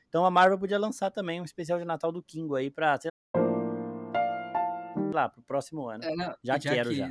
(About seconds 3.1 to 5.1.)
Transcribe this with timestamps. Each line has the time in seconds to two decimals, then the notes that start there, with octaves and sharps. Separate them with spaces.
3.34 A2 F3 A#3 D4 C5
4.14 D5 F5
4.55 F5 A5
4.95 D#3 G3